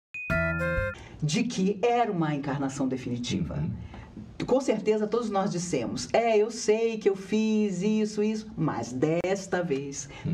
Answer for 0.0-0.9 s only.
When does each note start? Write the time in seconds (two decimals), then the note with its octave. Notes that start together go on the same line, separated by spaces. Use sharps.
0.14 D#7
0.30 E2 D3 E5 F6 A6
0.59 C5
0.77 G2